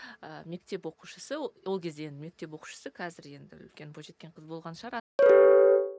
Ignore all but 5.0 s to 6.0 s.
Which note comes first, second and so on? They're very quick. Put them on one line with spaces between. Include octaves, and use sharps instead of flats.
C#5 B4 A4 G4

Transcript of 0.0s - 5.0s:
ә, мектеп оқушысы ол кезде енді мектеп оқушысы қазір енді үлкен бойжеткен қыз болған шығар